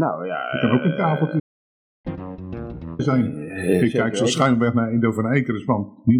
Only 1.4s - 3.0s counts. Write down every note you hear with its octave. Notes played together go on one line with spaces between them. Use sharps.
F#2 D#3 F3 C4
F#2 F#3
F#2
D2 A#2
A#1 D#2
E2